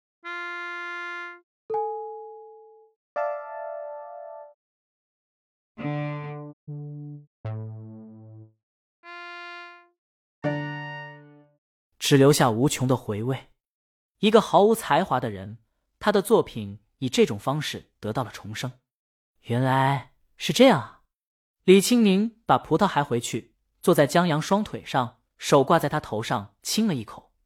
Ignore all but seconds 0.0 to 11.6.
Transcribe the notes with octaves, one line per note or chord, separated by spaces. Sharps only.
F4
A4 G#5
D5 E5 F5 A5
D3
D3
A2
F4
D3 D5 A#5